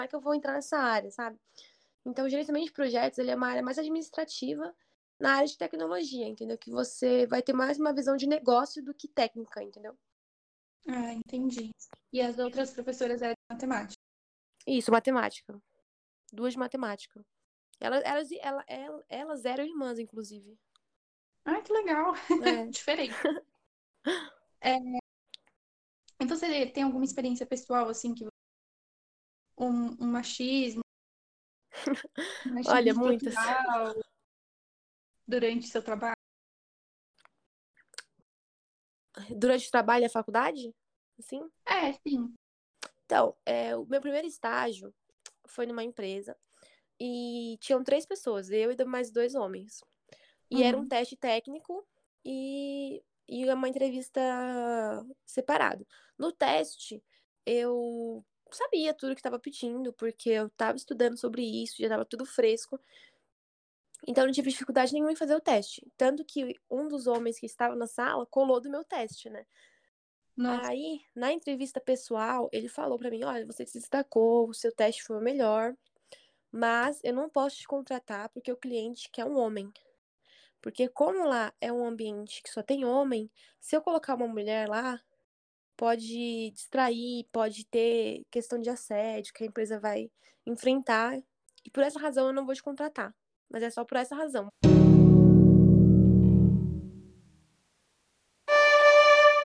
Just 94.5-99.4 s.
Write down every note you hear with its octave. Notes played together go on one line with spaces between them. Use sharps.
D#1 D#3 F#3
D5
D5